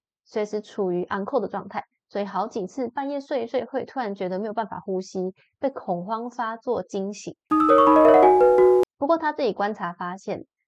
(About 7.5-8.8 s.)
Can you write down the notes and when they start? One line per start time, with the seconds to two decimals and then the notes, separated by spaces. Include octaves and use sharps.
7.51 D#4 D#6
7.60 E6
7.69 A#4 C#5 D#6
7.78 C#6
7.87 D#4 B5
7.96 D#5
8.05 A#4 C#5 E5
8.14 F#5
8.22 F#4 G#5
8.41 B4
8.58 F#4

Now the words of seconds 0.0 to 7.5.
随时处于 uncle 的状态，所以好几次半夜睡一睡会突然觉得没有办法呼吸，被恐慌发作惊醒。